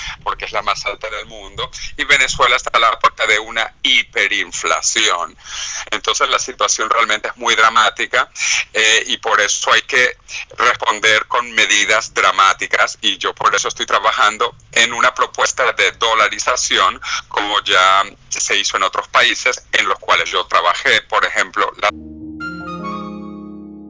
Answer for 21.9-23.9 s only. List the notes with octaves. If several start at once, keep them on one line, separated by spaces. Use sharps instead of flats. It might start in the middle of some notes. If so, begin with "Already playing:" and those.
Already playing: D#2 A#3
D#4
D#2
F3 F6
F3
D#6
G#3 C#6
D#6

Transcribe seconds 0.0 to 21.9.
porque es la más alta del mundo y Venezuela está a la puerta de una hiperinflación. Entonces la situación realmente es muy dramática eh, y por eso hay que responder con medidas dramáticas y yo por eso estoy trabajando en una propuesta de dolarización como ya se hizo en otros países en los cuales yo trabajé, por ejemplo,